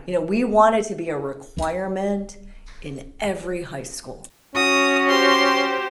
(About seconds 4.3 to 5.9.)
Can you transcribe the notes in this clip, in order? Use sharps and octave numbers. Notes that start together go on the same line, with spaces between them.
C#4 F#4 D#6
G4 C5 C6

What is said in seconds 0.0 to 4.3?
You know, we wanted to be a requirement in every high school.